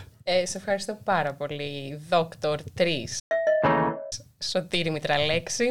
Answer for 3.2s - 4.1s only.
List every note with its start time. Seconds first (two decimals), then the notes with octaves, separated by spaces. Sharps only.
3.31 E5
3.47 D#5
3.64 D#2 C#3 E3 A3 D#4 C#5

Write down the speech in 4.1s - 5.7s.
Σωτήρη Μητραλέξη.